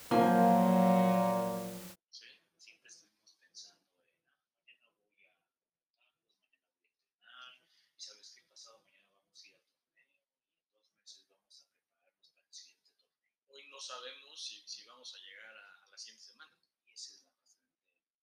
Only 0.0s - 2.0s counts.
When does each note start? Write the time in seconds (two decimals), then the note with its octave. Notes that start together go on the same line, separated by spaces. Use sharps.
0.11 A#2 F3 F#3 A#3 G#5